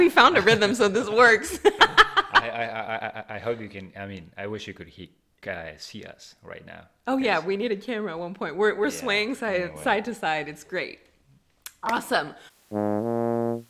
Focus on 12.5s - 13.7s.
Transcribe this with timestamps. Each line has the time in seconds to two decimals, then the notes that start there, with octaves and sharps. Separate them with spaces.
12.72 G#2
13.02 A#2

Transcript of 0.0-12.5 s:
we found a rhythm, so this works. I, I, I, I, hope you can. I mean, I wish you could he, uh, see us right now. Oh yeah, we need a camera at one point. We're we're yeah, swaying side anyway. side to side. It's great. Awesome.